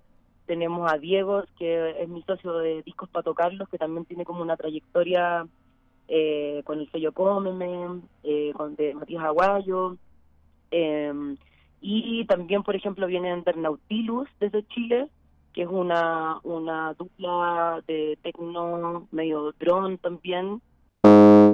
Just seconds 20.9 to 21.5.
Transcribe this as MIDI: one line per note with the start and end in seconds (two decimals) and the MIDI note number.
21.04 21.50 44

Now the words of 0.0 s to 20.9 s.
Tenemos a Diego, que es mi socio de Discos para Tocarlos, que también tiene como una trayectoria eh, con el sello Cómeme, eh, con de Matías Aguayo. Eh, y también, por ejemplo, viene Nautilus desde Chile, que es una, una dupla de tecno medio drone también,